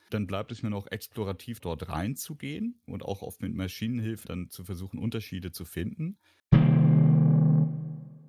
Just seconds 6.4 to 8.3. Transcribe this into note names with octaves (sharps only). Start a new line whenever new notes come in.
C3 D#3 G3 A#3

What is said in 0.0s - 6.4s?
Dann bleibt es mir noch explorativ dort reinzugehen und auch oft mit Maschinenhilfe dann zu versuchen, Unterschiede zu finden.